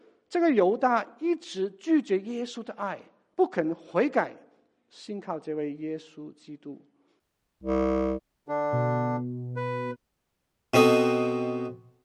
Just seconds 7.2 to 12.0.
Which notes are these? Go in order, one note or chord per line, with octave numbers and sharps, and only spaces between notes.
C2
D3 D4
B2
B4
B2 C4 F#4 A4 D#5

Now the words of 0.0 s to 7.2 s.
这个犹大一直拒绝耶稣的爱，不肯悔改。信靠这位耶稣基督，